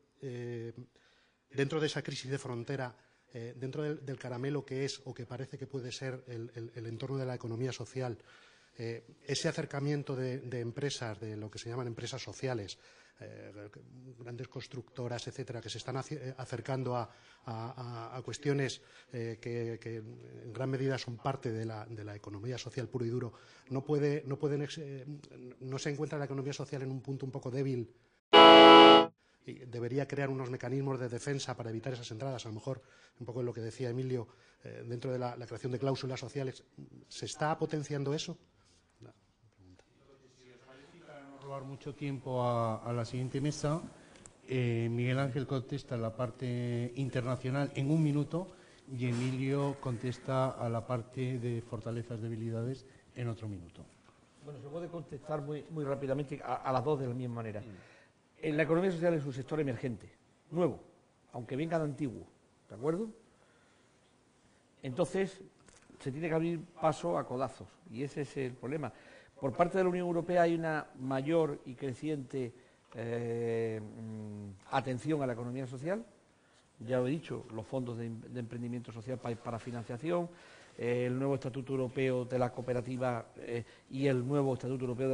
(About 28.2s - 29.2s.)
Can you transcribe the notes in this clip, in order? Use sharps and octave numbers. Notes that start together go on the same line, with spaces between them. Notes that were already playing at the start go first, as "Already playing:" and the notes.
A2 C#3 E3 E4 G#4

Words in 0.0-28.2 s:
eh, dentro de esa crisis de frontera, eh, dentro del, caramelo que es o que parece que puede ser el, entorno de la economía social, ese acercamiento de, empresas, de lo que se llaman empresas sociales, grandes constructoras, etcétera, que se están acercando a, cuestiones que, en gran medida son parte de la, economía social puro y duro, no, puede, no, pueden, no se encuentra la economía social en un punto un poco débil